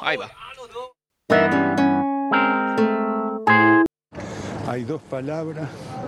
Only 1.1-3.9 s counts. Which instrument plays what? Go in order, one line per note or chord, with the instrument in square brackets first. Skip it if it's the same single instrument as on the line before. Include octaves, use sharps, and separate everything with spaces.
[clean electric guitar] G2 E3 B3 [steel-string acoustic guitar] D#4 A#4 E5
[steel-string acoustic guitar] G3 G#3 C#4
C#4
[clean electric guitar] G#3 C4 A#4
[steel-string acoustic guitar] A3
[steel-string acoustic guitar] A2 [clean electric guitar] G#4 C5